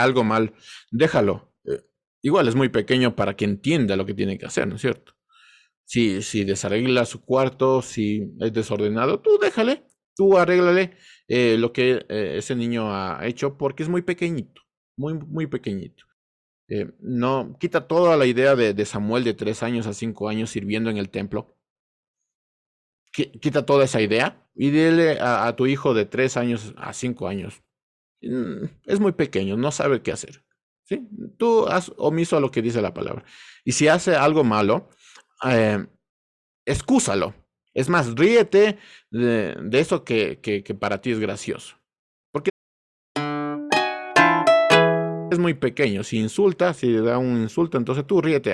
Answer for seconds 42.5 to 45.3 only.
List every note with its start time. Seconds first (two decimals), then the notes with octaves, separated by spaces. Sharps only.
43.16 D3
43.72 F#4 D#5 G#5
44.16 E3 D4 F4 C5
44.47 E5
44.70 E3 G#4 B4